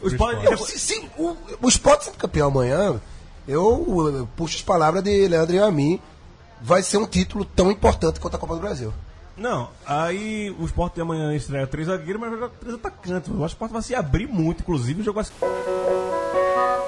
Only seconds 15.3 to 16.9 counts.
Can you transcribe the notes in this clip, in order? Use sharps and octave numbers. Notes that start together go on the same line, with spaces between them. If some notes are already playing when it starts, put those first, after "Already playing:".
F#3 B4
F#3
C#5
F#3 B4
E4
F#4 C#5
B3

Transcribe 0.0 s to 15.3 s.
o esporte. Não, se, se o, o Sport sendo campeão amanhã, eu, eu puxo as palavras de Leandro e a mim. Vai ser um título tão importante quanto a Copa do Brasil. Não, aí o Sport de amanhã estreia três zagueiros, mas vai jogar três atacantes. Eu acho que o Sport vai se abrir muito, inclusive, o jogo